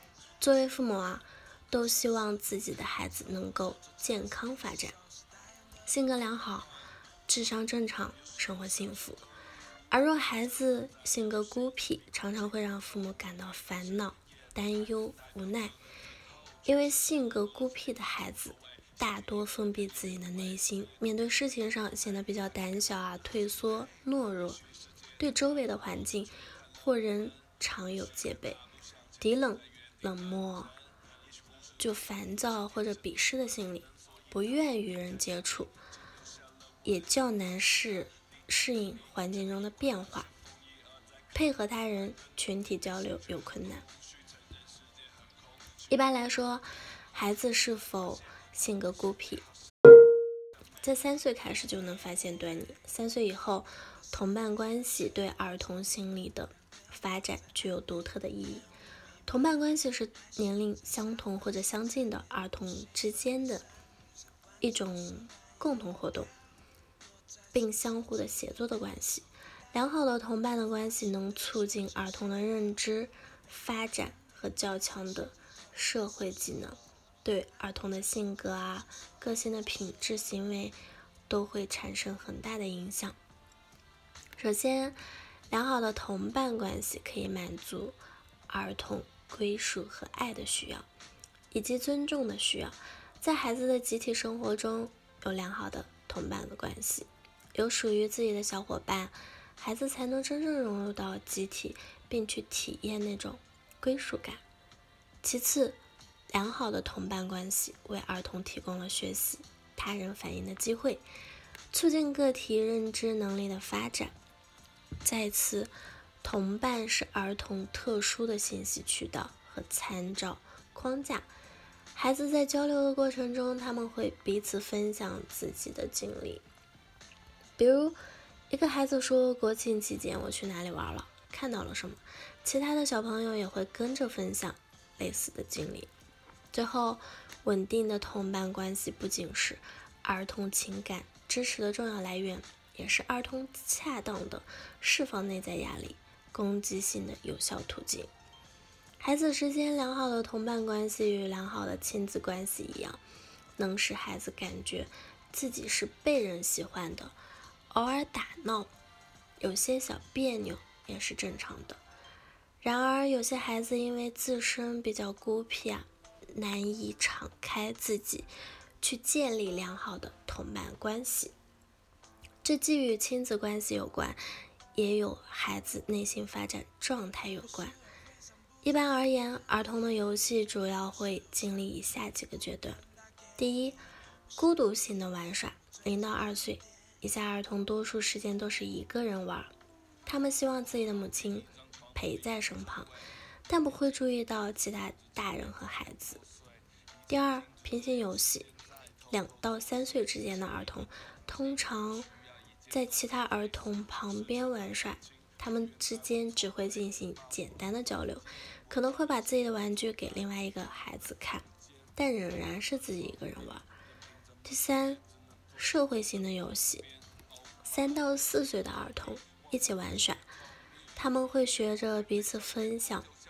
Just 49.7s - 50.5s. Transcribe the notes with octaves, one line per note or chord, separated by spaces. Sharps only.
A#4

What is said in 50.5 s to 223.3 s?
在三岁开始就能发现端倪。三岁以后，同伴关系对儿童心理的发展具有独特的意义。同伴关系是年龄相同或者相近的儿童之间的一种共同活动，并相互的协作的关系。良好的同伴的关系能促进儿童的认知发展和较强的社会技能，对儿童的性格啊、个性的品质、行为都会产生很大的影响。首先，良好的同伴关系可以满足儿童。归属和爱的需要，以及尊重的需要，在孩子的集体生活中有良好的同伴的关系，有属于自己的小伙伴，孩子才能真正融入到集体，并去体验那种归属感。其次，良好的同伴关系为儿童提供了学习他人反应的机会，促进个体认知能力的发展。再次。同伴是儿童特殊的信息渠道和参照框架。孩子在交流的过程中，他们会彼此分享自己的经历。比如，一个孩子说：“国庆期间我去哪里玩了，看到了什么。”其他的小朋友也会跟着分享类似的经历。最后，稳定的同伴关系不仅是儿童情感支持的重要来源，也是儿童恰当的释放内在压力。攻击性的有效途径。孩子之间良好的同伴关系与良好的亲子关系一样，能使孩子感觉自己是被人喜欢的。偶尔打闹，有些小别扭也是正常的。然而，有些孩子因为自身比较孤僻啊，难以敞开自己去建立良好的同伴关系。这既与亲子关系有关。也有孩子内心发展状态有关。一般而言，儿童的游戏主要会经历以下几个阶段：第一，孤独性的玩耍。零到二岁以下儿童多数时间都是一个人玩，他们希望自己的母亲陪在身旁，但不会注意到其他大人和孩子。第二，平行游戏。两到三岁之间的儿童通常。在其他儿童旁边玩耍，他们之间只会进行简单的交流，可能会把自己的玩具给另外一个孩子看，但仍然是自己一个人玩。第三，社会性的游戏，三到四岁的儿童一起玩耍，他们会学着彼此分享，